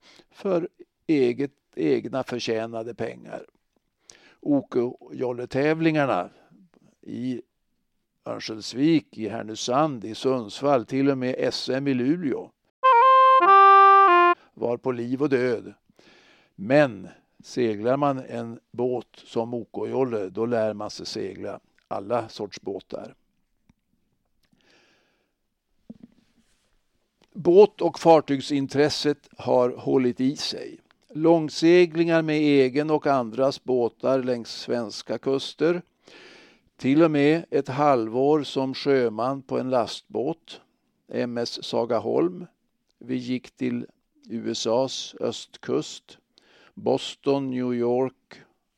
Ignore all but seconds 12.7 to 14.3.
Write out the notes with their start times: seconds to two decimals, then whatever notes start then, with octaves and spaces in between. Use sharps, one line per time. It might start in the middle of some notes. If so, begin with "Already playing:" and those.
12.84 C5
12.93 A#4
13.02 C5
13.41 F4
13.46 G4
14.08 F4